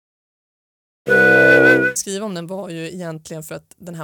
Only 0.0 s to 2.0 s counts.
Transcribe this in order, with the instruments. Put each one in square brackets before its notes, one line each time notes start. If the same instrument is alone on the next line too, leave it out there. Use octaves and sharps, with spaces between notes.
[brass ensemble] C2 [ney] B4